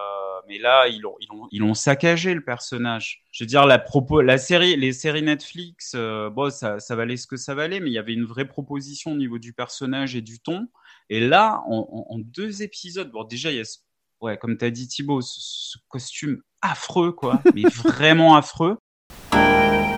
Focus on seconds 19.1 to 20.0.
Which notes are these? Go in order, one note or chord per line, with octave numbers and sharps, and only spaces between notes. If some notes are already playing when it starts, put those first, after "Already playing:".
D#1 G#3 A#3 D4 E4 A#4 G5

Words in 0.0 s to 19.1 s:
mais là ils ont, ils ils saccagé le personnage. Je veux dire la propos, la série, les séries Netflix, bon ça valait ce que ça valait, mais il y avait une vraie proposition au niveau du personnage et du ton. Et là, en, deux épisodes, bon déjà il y a ouais, comme t'as dit Thibaut, ce, ce costume affreux, quoi, mais vraiment affreux.